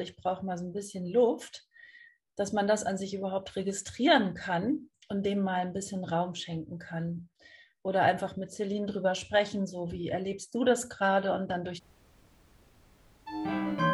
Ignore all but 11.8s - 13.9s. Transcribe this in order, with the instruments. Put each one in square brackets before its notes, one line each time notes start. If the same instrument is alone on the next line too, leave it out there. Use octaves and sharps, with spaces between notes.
[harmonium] G#2 [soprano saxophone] A5
[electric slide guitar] G3 E4 [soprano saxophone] G5
[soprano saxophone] D4
[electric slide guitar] E3 [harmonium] G3 A#3 D#4 [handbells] C#5 C6 G6